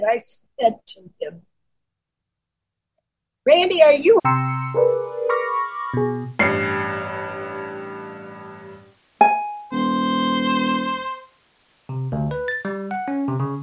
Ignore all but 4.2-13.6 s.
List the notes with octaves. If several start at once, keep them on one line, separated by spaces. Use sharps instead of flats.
C3 G5 A#5 C6 E6 C#7
G#4 A#4 B4 D5
B5 C#6 D6 F6 A#6
B2 G#4
A1 G2 C7 C#7
G#5
E1 C5
C3
D2
B4
A6
G3
F#5
C#4
C3
C#3